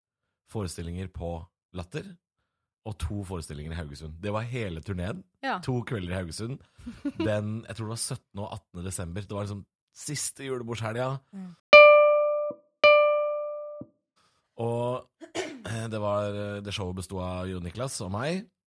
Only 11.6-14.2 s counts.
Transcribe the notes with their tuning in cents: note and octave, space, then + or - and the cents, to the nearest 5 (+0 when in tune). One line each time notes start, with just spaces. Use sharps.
D5 +15
D5 +15